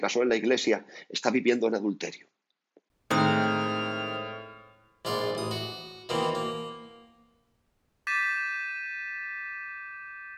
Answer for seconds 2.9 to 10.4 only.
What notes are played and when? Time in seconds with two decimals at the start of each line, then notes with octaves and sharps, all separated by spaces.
3.10 A2 D#3 G#3 C4 F6
5.05 A#1 G#2 F4 D5
5.35 A1 D#6
5.51 F#4
6.09 B2 D#3 E3 A#3 C4
6.35 A#3
8.07 D6 G6 A6 B6 D#7 E7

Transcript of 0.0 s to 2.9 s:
casó en la iglesia, está viviendo en adulterio?